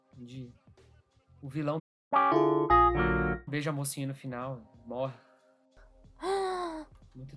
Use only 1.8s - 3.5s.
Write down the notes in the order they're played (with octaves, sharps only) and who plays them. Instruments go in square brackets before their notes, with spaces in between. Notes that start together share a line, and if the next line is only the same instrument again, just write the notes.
[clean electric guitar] C#4 G4
[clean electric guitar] D3 [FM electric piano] E4 F4 G#4
[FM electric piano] A#1 F4 A#6 [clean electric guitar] G#4
[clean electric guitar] D3 F#3 A#3